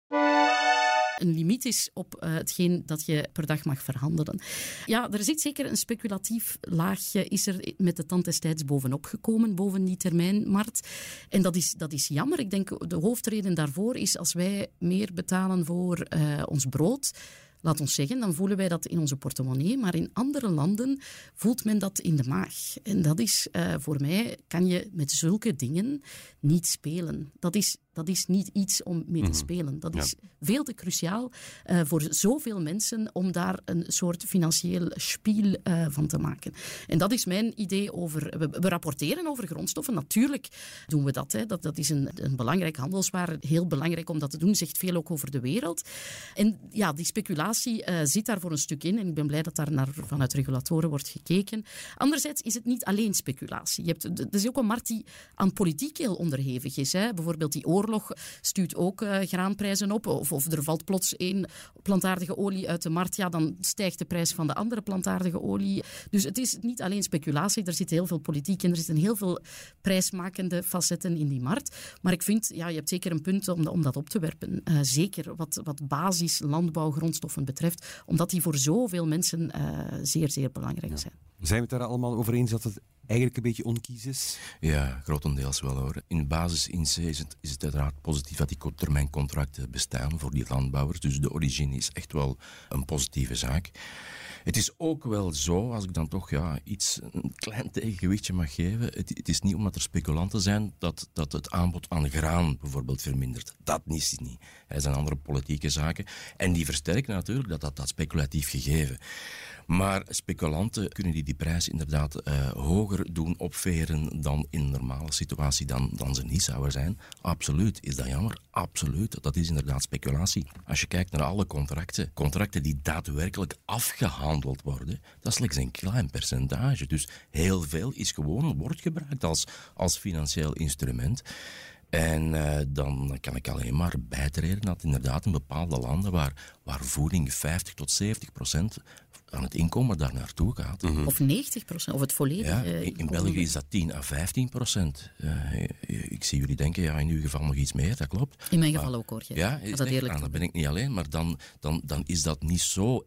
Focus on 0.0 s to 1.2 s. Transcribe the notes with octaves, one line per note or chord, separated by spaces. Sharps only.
D4 B4 F#5 A5
D#5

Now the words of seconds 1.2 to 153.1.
een limiet is op uh, hetgeen dat je per dag mag verhandelen. Ja, er zit zeker een speculatief laagje, is er met de tand destijds bovenop gekomen, boven die termijnmarkt. En dat is, dat is jammer. Ik denk de hoofdreden daarvoor is als wij meer betalen voor uh, ons brood, laat ons zeggen, dan voelen wij dat in onze portemonnee. Maar in andere landen voelt men dat in de maag. En dat is uh, voor mij, kan je met zulke dingen niet spelen. Dat is dat is niet iets om mee te spelen. Dat is ja. veel te cruciaal uh, voor zoveel mensen om daar een soort financieel spiel uh, van te maken. En dat is mijn idee over. We, we, rapporteren over grondstoffen. Natuurlijk doen we dat. Hè. Dat, dat is een, een belangrijk handelswaar. Heel belangrijk om dat te doen. Zegt veel ook over de wereld. En ja, die speculatie uh, zit daar voor een stuk in. En ik ben blij dat daar naar, vanuit regulatoren wordt gekeken. Anderzijds is het niet alleen speculatie. Je hebt, er is ook een markt die aan politiek heel onderhevig is. Hè. Bijvoorbeeld die oorlog stuurt ook uh, graanprijzen op. Of, of er valt plots één plantaardige olie uit de markt, ja, dan stijgt de prijs van de andere plantaardige olie. Dus het is niet alleen speculatie, er zit heel veel politiek in, er zitten heel veel prijsmakende facetten in die markt. Maar ik vind, ja, je hebt zeker een punt om, om dat op te werpen. Uh, zeker wat, wat basis landbouwgrondstoffen betreft, omdat die voor zoveel mensen uh, zeer, zeer belangrijk zijn. Zijn we het daar allemaal over eens dat het eigenlijk een beetje onkies is? Ja, grotendeels wel hoor. In basis in C is het, is het uiteraard positief dat die termijncontracten bestaan voor die landbouwers. Dus de origine is echt wel een positieve zaak. Het is ook wel zo, als ik dan toch ja, iets, een klein tegengewichtje mag geven. Het, het is niet omdat er speculanten zijn dat, dat het aanbod aan graan bijvoorbeeld vermindert. Dat is het niet. Er zijn andere politieke zaken. En die versterken natuurlijk dat, dat, dat speculatief gegeven. Maar speculanten kunnen die die prijs inderdaad uh, hoger doen opveren dan in een normale situatie dan, dan ze niet zouden zijn. Absoluut. Is dat jammer? Absoluut. Dat is inderdaad speculatie. Als je kijkt naar alle contracten, contracten die daadwerkelijk afgehandeld worden, dat is slechts een klein percentage. Dus heel veel is gewoon, wordt gebruikt als, als financieel instrument. En uh, dan kan ik alleen maar bijtreden dat inderdaad in bepaalde landen waar, waar voeding 50 tot 70 procent aan het inkomen daar naartoe gaat. Mm -hmm. Of 90 procent, of het volledige ja, in, in België is dat 10 à 15 procent. Uh, ik zie jullie denken, ja, in uw geval nog iets meer, dat klopt. In mijn geval maar, ook hoor. Je. Ja, is dat eerlijk dan ben ik niet alleen, maar dan, dan, dan is dat niet zo